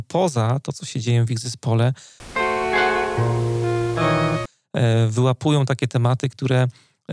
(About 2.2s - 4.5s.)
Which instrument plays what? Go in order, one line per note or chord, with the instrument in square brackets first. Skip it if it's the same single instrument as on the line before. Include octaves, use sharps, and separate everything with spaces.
[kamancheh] A3 F#4 [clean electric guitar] C5
[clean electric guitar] G#4 C5 F#5
[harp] A#2
[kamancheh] F4
[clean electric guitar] D#3 E3 [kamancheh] C#5 D#5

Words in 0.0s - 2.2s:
poza to, co się dzieje w ich zespole,